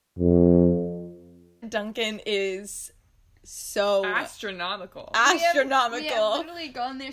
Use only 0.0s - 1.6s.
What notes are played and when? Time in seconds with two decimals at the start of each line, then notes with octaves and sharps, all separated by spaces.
0.19 F2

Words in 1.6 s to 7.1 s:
Dunkin' is so astronomical We have- astronomical. We have literally gone there